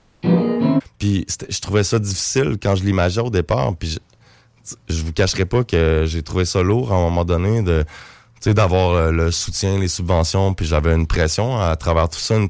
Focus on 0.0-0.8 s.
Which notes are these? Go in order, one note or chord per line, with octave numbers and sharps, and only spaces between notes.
F3 G3 A#3 B3 D4 D#4
A#3 G#4 D#5
D#3 C4 C#4 D#4 E4 C5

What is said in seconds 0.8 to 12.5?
Puis je trouvais ça difficile quand je l'imaginais au départ. Puis je, je vous cacherai pas que j'ai trouvé ça lourd à un moment donné de d'avoir euh, le soutien les subventions puis j'avais une pression à travers tout ça une